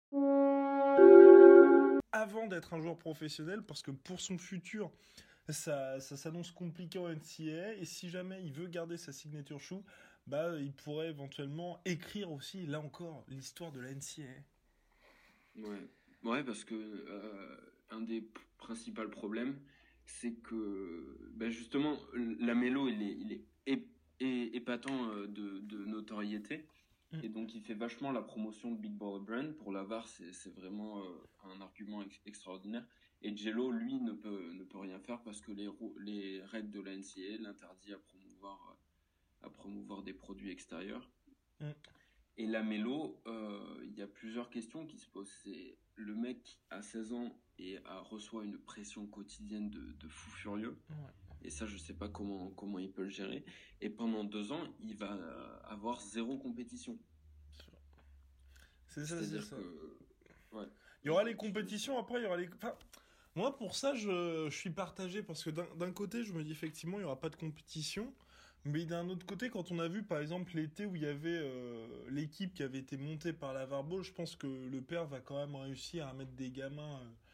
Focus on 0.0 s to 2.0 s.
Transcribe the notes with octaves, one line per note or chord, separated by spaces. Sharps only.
C#4
F4 G4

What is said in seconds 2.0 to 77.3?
avant d'être un joueur professionnel, parce que pour son futur, ça, ça s'annonce compliqué en NCAA. Et si jamais il veut garder sa signature chou, bah, il pourrait éventuellement écrire aussi, là encore, l'histoire de la NCAA. Ouais. Ouais, parce que euh, un des principaux problèmes, c'est que ben justement, la mélo, il est, il est épatant euh, de, de notoriété. Mm. Et donc, il fait vachement la promotion de Big Baller Brand. Pour l'avare, c'est vraiment euh, un argument extraordinaire. Et Jello, lui, ne peut, ne peut rien faire parce que les, les règles de la NCA l'interdit à promouvoir, à promouvoir des produits extérieurs. Mm. Et la mélo, il y a plusieurs questions qui se posent. C'est le mec a 16 ans et a, reçoit une pression quotidienne de, fou furieux. Et ça, je sais pas comment, comment il peut le gérer. Et pendant deux ans, il va avoir zéro compétition. C'est ça, c'est ça. Il y aura les compétitions, après, il y aura les. moi, pour ça, je, je suis partagé parce que d'un côté, je me dis effectivement, il n'y aura pas de compétition. Mais d'un autre côté, quand on a vu par exemple l'été où il y avait euh, l'équipe qui avait été montée par la Varball, je pense que le père va quand même réussir à mettre des gamins euh,